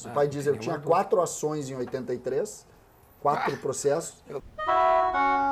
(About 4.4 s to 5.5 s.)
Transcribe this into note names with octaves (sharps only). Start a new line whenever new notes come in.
D#5
E4 F#4 E5
C#4 F#4 F#5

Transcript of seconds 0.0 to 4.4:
O ah, pai diz, eu tinha quatro ações em 83 quatro ah, processos